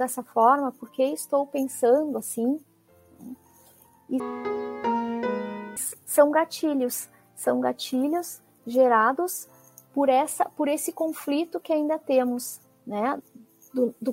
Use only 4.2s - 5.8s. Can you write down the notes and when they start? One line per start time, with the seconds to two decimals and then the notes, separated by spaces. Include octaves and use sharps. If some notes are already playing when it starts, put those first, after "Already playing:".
Already playing: B3 G#4 C#5
4.45 G#4
4.83 A#3 A#4
5.23 G#3 B4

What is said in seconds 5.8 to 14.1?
são gatilhos, são gatilhos gerados por essa, por esse conflito que ainda temos, né? Do, do